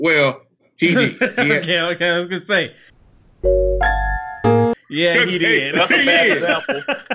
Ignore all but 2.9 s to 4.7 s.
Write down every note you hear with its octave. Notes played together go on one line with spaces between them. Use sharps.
G1 F#4 A#4 C#5
F5 F#5 A5 G#6 A6
A2 A#3 G#4 G#5